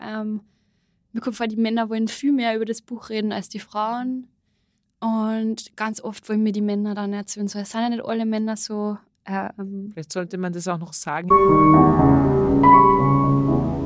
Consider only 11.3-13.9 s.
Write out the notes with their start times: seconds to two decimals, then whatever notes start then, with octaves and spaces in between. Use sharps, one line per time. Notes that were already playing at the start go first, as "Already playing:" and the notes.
Already playing: G3 C#6
11.48 D#3
11.74 E2
11.99 C#2
12.23 G3
12.49 C#2
12.63 B5
12.73 G3 C#6
12.98 C#3
13.23 C#2
13.48 E2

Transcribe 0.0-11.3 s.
Ähm, mir kommt vor, die Männer wollen viel mehr über das Buch reden als die Frauen. Und ganz oft wollen mir die Männer dann erzählen, so, es sind ja nicht alle Männer so ähm, Vielleicht sollte man das auch noch sagen.